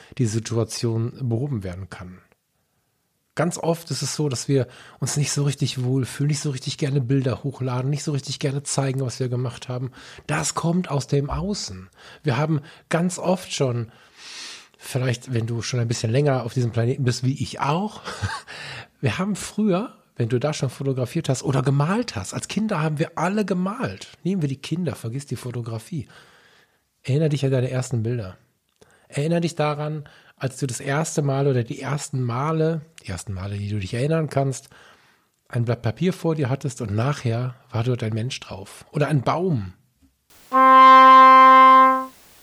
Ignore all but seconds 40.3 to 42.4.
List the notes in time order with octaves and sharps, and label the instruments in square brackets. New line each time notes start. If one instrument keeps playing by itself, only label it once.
[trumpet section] C4 C6